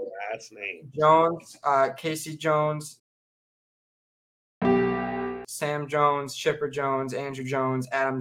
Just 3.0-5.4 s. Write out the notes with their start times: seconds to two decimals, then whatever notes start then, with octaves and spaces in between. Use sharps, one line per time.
4.62 B1 G4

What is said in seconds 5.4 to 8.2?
Sam Jones, Chipper Jones, Andruw Jones, Adam